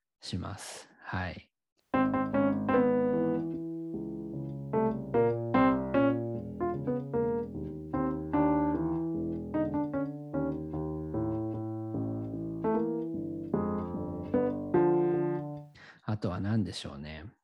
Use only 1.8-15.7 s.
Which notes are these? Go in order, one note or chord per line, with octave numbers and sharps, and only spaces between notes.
G#1 C4
C4
G#1 C#4
C4
G#1 B3
E3
E3
C#2
C#3
C2 A3
A#2 A#3
C2 C4
A#2 C#4
E1
F4
C#3
B3
E1 A#3
D#2
D#2 C4
D#2 D4
E3
E1
D3 D#4
D4
D3 C#4
D#2 C#4
D#2
A2
A2
A1
E3
A3
E3 A#3
G1
F2 G#3
G1
G1 B3
D3 F3
D3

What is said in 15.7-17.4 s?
あとは何でしょうね。